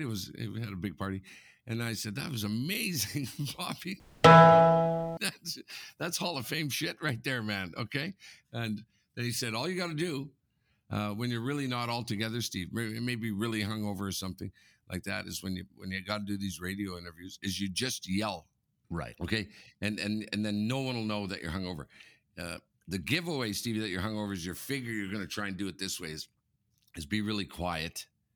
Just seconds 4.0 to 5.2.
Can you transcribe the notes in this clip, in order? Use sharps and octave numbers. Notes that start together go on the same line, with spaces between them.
E3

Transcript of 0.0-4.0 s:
It was we had a big party, and I said that was amazing, Bobby.